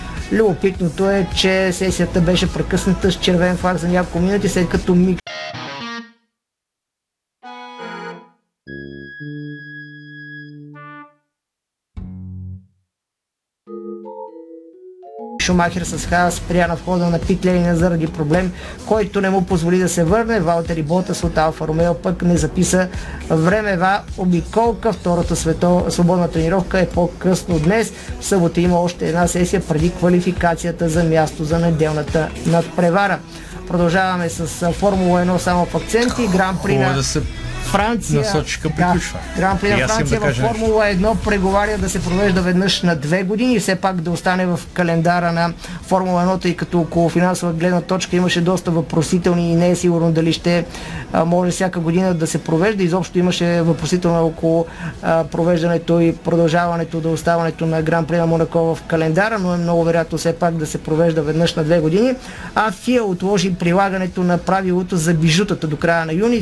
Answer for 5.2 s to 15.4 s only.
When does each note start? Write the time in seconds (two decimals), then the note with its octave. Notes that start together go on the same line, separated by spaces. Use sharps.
5.27 D#5 F5
5.54 B2 D#3
5.67 C#3
5.80 A#3
7.43 B3 F#5 G#5
7.79 F3 A3 G#4 A#4 F#6
8.67 C#2 G#6
9.21 D3
9.60 D3
10.75 D4
11.97 F#2 C#3
13.67 G#3 F4 A4 A#4 D#6
14.04 A4 C5 A5 A#5
14.27 E4 A#4 B4
14.73 F#4
15.03 A4 C#5 F5
15.18 A#3 B4 G#5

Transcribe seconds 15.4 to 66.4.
Шумахер с Ха спря на входа на питления заради проблем, който не му позволи да се върне. Валтери Ботас от Алфа Ромео пък не записа времева обиколка. Втората свето... свободна тренировка е по-късно днес. В събота има още една сесия преди квалификацията за място за неделната надпревара. Продължаваме с Формула 1 само в акценти. Гран при на... да се Франция. Насочи към да, приключва. Гран при на Франция да в кажа Формула 1 преговаря да се провежда веднъж на две години и все пак да остане в календара на Формула 1, тъй като около финансова гледна точка имаше доста въпросителни и не е сигурно дали ще а, може всяка година да се провежда. Изобщо имаше въпросително около а, провеждането и продължаването до оставането на Гран при на Монако в календара, но е много вероятно все пак да се провежда веднъж на две години. А ФИА отложи прилагането на правилото за бижутата до края на юни.